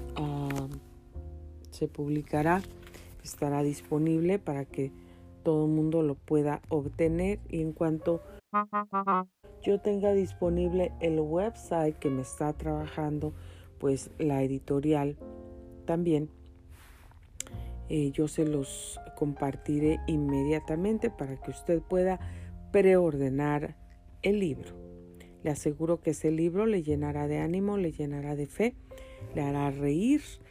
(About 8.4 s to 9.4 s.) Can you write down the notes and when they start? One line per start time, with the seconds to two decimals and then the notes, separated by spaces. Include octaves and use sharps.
8.54 G#3
8.73 G#3
8.93 G3
9.07 G3
9.13 F#3